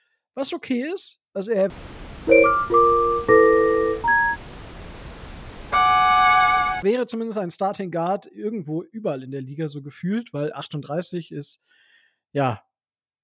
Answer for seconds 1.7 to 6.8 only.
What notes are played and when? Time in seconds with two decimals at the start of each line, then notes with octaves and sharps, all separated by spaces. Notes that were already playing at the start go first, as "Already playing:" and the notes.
2.27 E4 A#4 C5 C#5 D7
2.44 D6 F6
2.70 F4 A#4 D6
3.28 E4 A4 B4 D6 A#6
4.04 A#5 G#6
5.73 F#5 G#5 D6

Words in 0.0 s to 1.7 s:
was okay ist. Also er